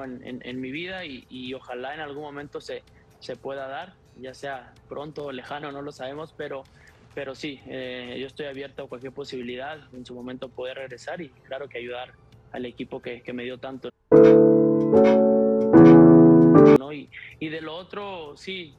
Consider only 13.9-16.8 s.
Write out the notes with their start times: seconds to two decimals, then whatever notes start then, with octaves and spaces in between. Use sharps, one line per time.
14.11 D3 A3 E4 B4
14.92 A3 C#4 F#4 A4
15.73 C#3 E3 B3 E4
16.54 D3 A3 D4 G4